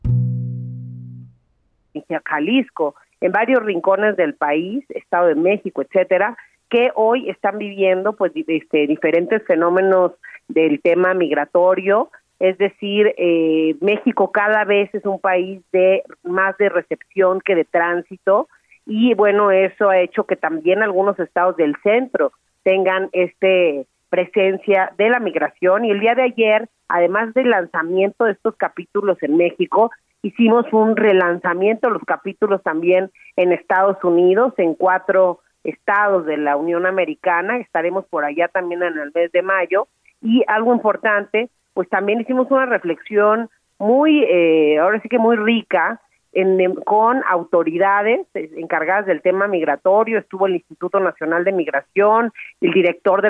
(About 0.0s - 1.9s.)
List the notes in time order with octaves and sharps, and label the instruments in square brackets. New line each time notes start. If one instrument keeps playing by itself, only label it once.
[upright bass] B2 F#3